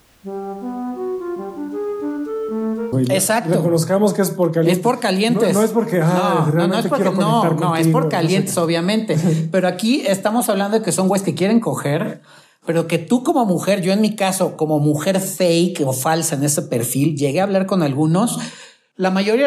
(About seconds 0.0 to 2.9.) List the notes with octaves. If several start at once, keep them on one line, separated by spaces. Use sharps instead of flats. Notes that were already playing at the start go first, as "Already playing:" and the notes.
G3
B3
F#4
F4
G3
D4
G#4
D4
A4
A3
A#4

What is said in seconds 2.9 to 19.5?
güey. Exacto. Reconozcamos que es por calientes. Es por calientes. No, es porque, ah, no, no, es porque, no, no, es por calientes, obviamente. pero aquí estamos hablando de que son güeyes que quieren coger, pero que tú como mujer, yo en mi caso, como mujer fake o falsa en ese perfil, llegué a hablar con algunos. La mayoría